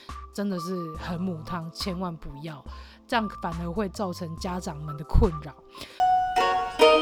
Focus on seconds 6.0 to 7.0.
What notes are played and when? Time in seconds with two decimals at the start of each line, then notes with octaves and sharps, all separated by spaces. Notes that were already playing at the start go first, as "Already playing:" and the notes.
Already playing: F#5
6.36 F#4 A#4 C#5
6.79 D#4 A#4 D#5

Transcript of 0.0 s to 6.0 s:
真的是很母汤，千万不要。这样反而会造成家长们的困扰。